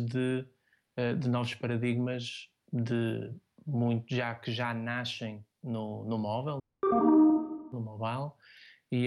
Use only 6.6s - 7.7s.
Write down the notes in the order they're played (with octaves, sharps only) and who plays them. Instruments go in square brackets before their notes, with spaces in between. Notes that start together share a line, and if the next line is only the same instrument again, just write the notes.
[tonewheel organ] G4
A#3
D#4